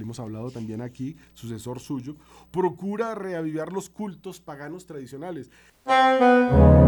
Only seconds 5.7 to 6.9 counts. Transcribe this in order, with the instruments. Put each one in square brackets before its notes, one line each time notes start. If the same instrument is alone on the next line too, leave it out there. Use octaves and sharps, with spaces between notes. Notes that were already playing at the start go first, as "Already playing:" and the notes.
[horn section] C4
B3
[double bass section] D#2 C#3 F3 G#3 B3